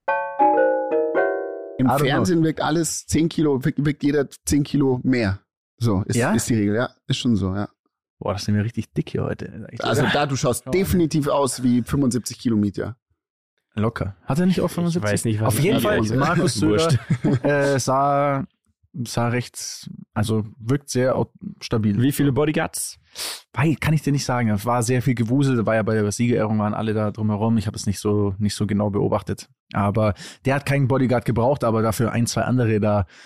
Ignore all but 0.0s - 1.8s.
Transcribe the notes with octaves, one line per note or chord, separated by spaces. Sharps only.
C#5 F5 A5 C#6
D#4 F#4 D5 G#5
A#4 C5
E4 A#4 D#5
F4 G4 B4 C#5 E5 F#5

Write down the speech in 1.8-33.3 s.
Im. Fernsehen wirkt alles 10 Kilo, wirkt, jeder 10 Kilo mehr. So, ist, Ja? ist die Regel, ja. Ist schon so, ja. Boah, das sind wir richtig dick hier heute. Also da, du schaust Ja. definitiv aus wie 75 Kilometer. Locker. Hat er nicht auch 75? weiß nicht, was Auf jeden. Fall, Markus Söder äh, sah, sah recht, also wirkt sehr stabil. Wie viele Bodyguards? Weil, kann ich dir nicht sagen. Es war sehr viel Gewusel. Da war ja bei der Siegerehrung, waren alle da drumherum. Ich habe es nicht so, nicht so genau beobachtet. Aber der hat keinen Bodyguard gebraucht, aber dafür ein, zwei andere da